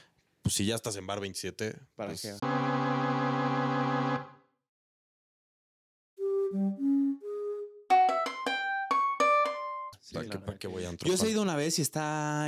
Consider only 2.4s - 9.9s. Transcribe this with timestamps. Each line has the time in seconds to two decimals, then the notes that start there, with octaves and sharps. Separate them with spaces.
2.42 C#3 B3 C4 G4 G#5
6.19 G4
6.52 G3
6.78 C#4
7.22 G#4
7.90 F#4
8.09 E5
8.26 C6
8.46 G5
8.91 C#6
9.20 D5
9.45 C6